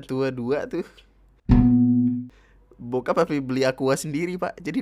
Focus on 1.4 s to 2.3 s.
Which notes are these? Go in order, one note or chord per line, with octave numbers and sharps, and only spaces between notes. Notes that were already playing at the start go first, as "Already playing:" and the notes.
A#2 B3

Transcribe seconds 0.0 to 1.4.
tua dua tuh.